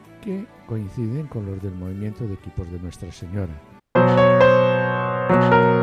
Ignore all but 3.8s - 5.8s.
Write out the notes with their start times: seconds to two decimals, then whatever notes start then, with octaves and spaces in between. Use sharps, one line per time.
3.95 B2 F#3 C5
4.17 C#5
4.41 C5
5.29 B2 F#3
5.51 A#4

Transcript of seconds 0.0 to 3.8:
que coinciden con los del movimiento de equipos de Nuestra Señora.